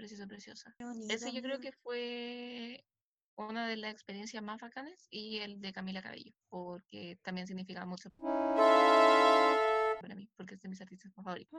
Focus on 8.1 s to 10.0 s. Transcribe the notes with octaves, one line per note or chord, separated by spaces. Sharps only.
C#4 D#4 E4
A4 E5 F5 C6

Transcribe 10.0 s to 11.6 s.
para mí, porque es de mis artistas favoritos.